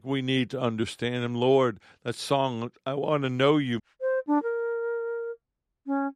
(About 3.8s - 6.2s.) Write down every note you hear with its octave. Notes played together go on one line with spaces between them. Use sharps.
C5
D4
A#4
C#4